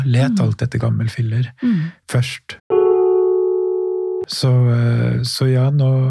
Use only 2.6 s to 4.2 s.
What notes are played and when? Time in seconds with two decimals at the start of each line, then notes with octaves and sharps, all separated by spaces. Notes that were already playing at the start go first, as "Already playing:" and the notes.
2.70 F#4 G#4 A4